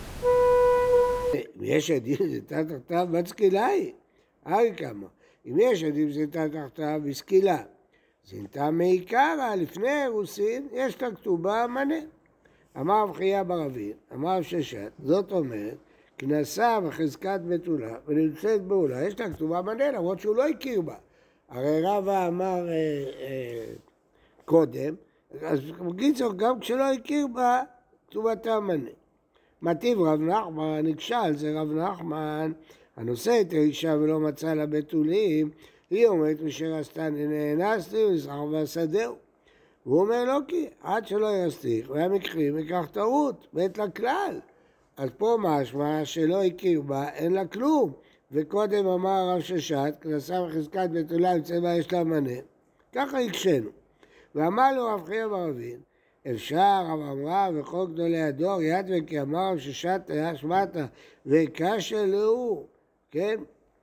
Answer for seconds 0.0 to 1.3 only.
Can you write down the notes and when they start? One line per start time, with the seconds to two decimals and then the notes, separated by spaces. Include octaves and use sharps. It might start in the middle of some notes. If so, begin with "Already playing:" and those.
0.24 B4
0.92 B4